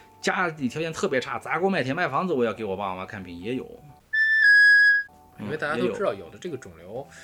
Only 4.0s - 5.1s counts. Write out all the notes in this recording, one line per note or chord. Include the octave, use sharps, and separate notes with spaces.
A6
G#6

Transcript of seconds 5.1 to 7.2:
因为大家都知道，有的这个肿瘤，